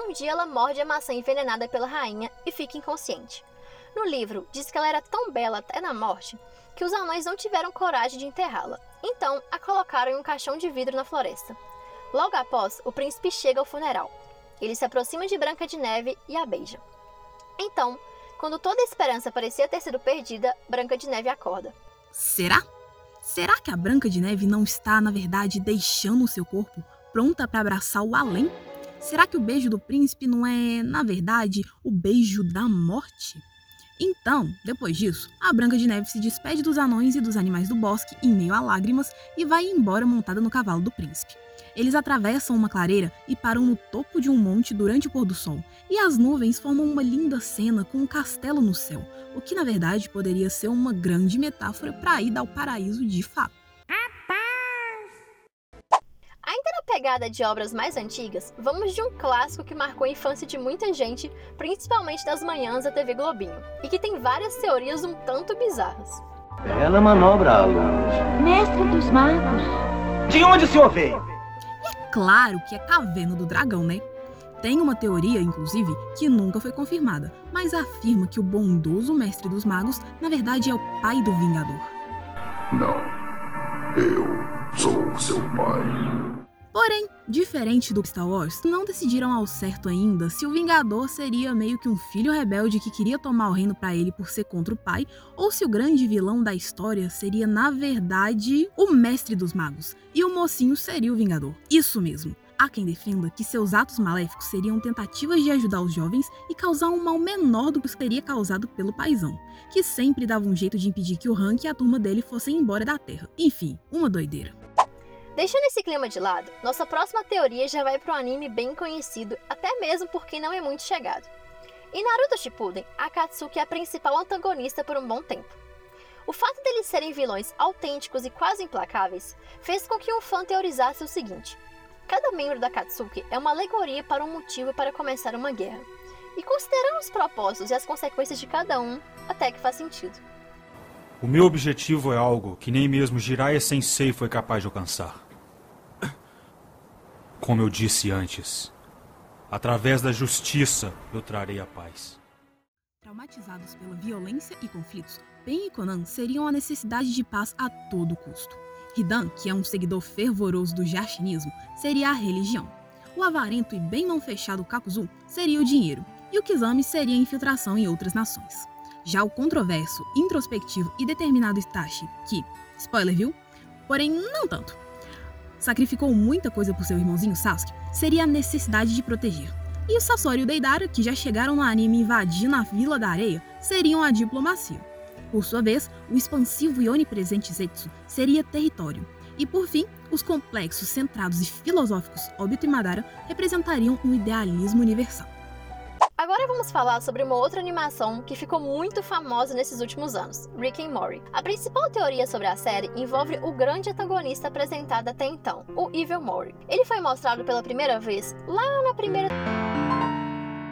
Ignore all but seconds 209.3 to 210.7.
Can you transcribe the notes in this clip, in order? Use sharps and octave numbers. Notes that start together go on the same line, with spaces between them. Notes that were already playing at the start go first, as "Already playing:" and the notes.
Already playing: F2 F3
A3
D3
C6
A#5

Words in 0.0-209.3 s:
um dia ela morde a maçã envenenada pela rainha e fica inconsciente. No livro, diz que ela era tão bela até na morte que os anões não tiveram coragem de enterrá-la, então a colocaram em um caixão de vidro na floresta. Logo após, o príncipe chega ao funeral. Ele se aproxima de Branca de Neve e a beija. Então, quando toda a esperança parecia ter sido perdida, Branca de Neve acorda. Será? Será que a Branca de Neve não está, na verdade, deixando o seu corpo pronta para abraçar o além? Será que o beijo do príncipe não é, na verdade, o beijo da morte? Então, depois disso, a Branca de Neve se despede dos anões e dos animais do bosque em meio a lágrimas e vai embora montada no cavalo do príncipe. Eles atravessam uma clareira e param no topo de um monte durante o pôr do sol, e as nuvens formam uma linda cena com um castelo no céu, o que na verdade poderia ser uma grande metáfora para a ida ao paraíso de fato. Ainda na pegada de obras mais antigas, vamos de um clássico que marcou a infância de muita gente, principalmente das manhãs da TV Globinho, e que tem várias teorias um tanto bizarras. Bela manobra, alunos. Mestre dos magos. De onde o senhor veio? Claro que é Caverna do Dragão, né? Tem uma teoria, inclusive, que nunca foi confirmada, mas afirma que o bondoso mestre dos magos, na verdade, é o pai do Vingador. Não. Eu sou seu pai. Porém, diferente do Star Wars, não decidiram ao certo ainda se o Vingador seria meio que um filho rebelde que queria tomar o reino para ele por ser contra o pai, ou se o grande vilão da história seria, na verdade, o mestre dos magos, e o mocinho seria o Vingador. Isso mesmo. Há quem defenda que seus atos maléficos seriam tentativas de ajudar os jovens e causar um mal menor do que teria causado pelo paizão, que sempre dava um jeito de impedir que o Hank e a turma dele fossem embora da Terra. Enfim, uma doideira. Deixando esse clima de lado, nossa próxima teoria já vai para um anime bem conhecido, até mesmo por quem não é muito chegado. Em Naruto Shippuden, Akatsuki é a principal antagonista por um bom tempo. O fato deles serem vilões autênticos e quase implacáveis fez com que um fã teorizasse o seguinte: cada membro da Akatsuki é uma alegoria para um motivo para começar uma guerra. E considerando os propósitos e as consequências de cada um, até que faz sentido. O meu objetivo é algo que nem mesmo Jiraiya Sensei foi capaz de alcançar. Como eu disse antes, através da justiça eu trarei a paz. Traumatizados pela violência e conflitos, Ben e Conan seriam a necessidade de paz a todo custo. Hidan, que é um seguidor fervoroso do jarchinismo, seria a religião. O avarento e bem não fechado Kakuzu seria o dinheiro, e o Kizami seria a infiltração em outras nações. Já o controverso, introspectivo e determinado Itachi, que, spoiler viu? Porém, não tanto. Sacrificou muita coisa por seu irmãozinho Sasuke, seria a necessidade de proteger. E o Sasori e o Deidara, que já chegaram no anime invadindo a Vila da Areia, seriam a diplomacia. Por sua vez, o expansivo e onipresente Zetsu seria território. E por fim, os complexos, centrados e filosóficos Obito e Madara representariam um idealismo universal. Agora vamos falar sobre uma outra animação que ficou muito famosa nesses últimos anos, Rick and Morty. A principal teoria sobre a série envolve o grande antagonista apresentado até então, o Evil Morty. Ele foi mostrado pela primeira vez lá na primeira